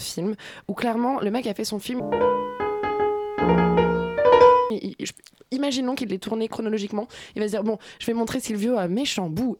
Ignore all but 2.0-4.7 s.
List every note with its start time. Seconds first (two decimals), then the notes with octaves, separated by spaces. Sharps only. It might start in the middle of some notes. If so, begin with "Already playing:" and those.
Already playing: D3 G#3 D4 F4
2.12 A#4
2.21 B4
2.60 G#4
2.83 G#4
3.00 G#4
3.38 D2 D3 F3 A#3 G#4
3.49 A#4
3.58 G#4
3.77 A#4
4.18 D5
4.25 B4
4.32 A#4
4.41 B4